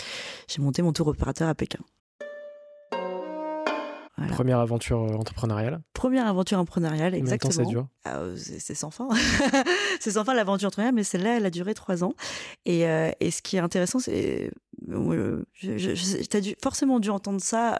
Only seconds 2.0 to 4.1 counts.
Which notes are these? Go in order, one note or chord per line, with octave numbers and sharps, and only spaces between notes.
D5
F#3 C5 A#5
D#4
D4 F4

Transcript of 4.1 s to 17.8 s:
Première aventure entrepreneuriale. Première aventure entrepreneuriale, exactement. Combien de temps ça dure? Ah, C'est sans fin. c'est sans fin l'aventure entrepreneuriale, mais celle-là, elle a duré trois ans. Et, et ce qui est intéressant, c'est euh, as dû, forcément dû entendre ça.